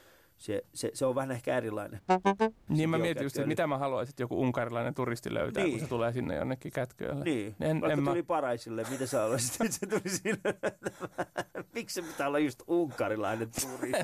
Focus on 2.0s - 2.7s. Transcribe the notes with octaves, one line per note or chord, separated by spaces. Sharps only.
F#3
G3
A3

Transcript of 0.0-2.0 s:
se, se, se, on vähän ehkä erilainen.